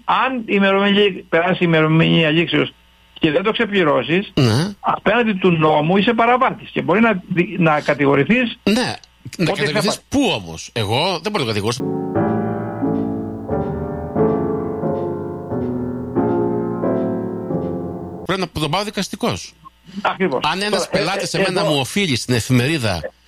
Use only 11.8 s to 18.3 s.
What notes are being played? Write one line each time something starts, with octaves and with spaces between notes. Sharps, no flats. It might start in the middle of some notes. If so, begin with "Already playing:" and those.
Already playing: G#2 D#3 F#3 A3 C#4
A#1 A2 E3 G3
A1 G2 E3 A3 C#4
E1 D#2 D3 G3
G1 F2 C#3 E3 A3
G1 F2 D3 F3 G#3
F1 E2 B2
A#1 A#2 F3 G#3 C#4
A2 F#3 A3 C4 E4
F#1 F2 C3 E3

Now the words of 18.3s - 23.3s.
Πρέπει να τον πάω δικαστικός. ακριβώς. Αν ένας Τώρα, ε, πελάτης ε, σε μένα εδώ- μου οφείλει στην εφημερίδα